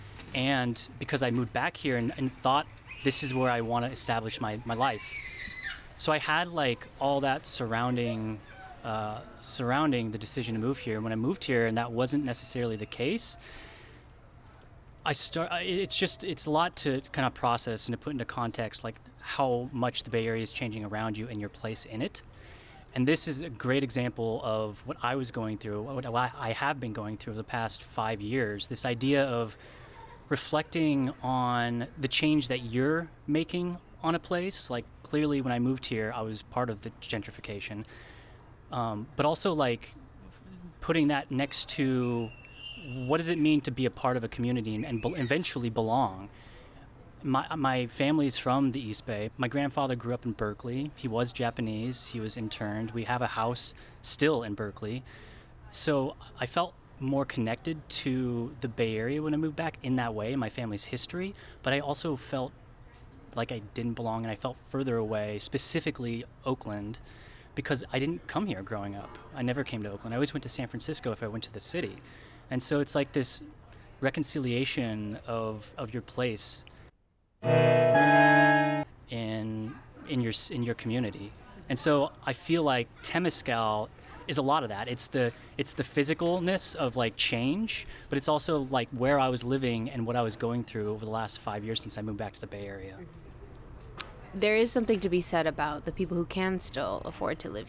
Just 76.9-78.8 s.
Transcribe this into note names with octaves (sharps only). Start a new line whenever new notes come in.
B2 D#3 E5
D3 D#4 G#5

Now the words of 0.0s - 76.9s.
And because I moved back here and, and thought this is where I want to establish my, my life. So I had like all that surrounding uh, surrounding the decision to move here. When I moved here, and that wasn't necessarily the case, I start. It's just it's a lot to kind of process and to put into context, like how much the Bay Area is changing around you and your place in it. And this is a great example of what I was going through, what I have been going through the past five years. This idea of reflecting on the change that you're making on a place. Like clearly, when I moved here, I was part of the gentrification, um, but also like putting that next to what does it mean to be a part of a community and, and eventually belong. My, my family is from the East Bay. My grandfather grew up in Berkeley. He was Japanese. He was interned. We have a house still in Berkeley. So I felt more connected to the Bay Area when I moved back in that way, my family's history. But I also felt like I didn't belong and I felt further away, specifically Oakland, because I didn't come here growing up. I never came to Oakland. I always went to San Francisco if I went to the city. And so it's like this reconciliation of, of your place